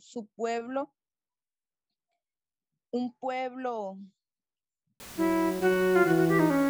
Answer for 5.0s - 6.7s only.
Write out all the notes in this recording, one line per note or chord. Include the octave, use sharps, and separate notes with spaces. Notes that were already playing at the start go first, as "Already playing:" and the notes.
F#3 E4
F#3 F#4
F4
E3 F#4
F#4
G4
D#4
C#4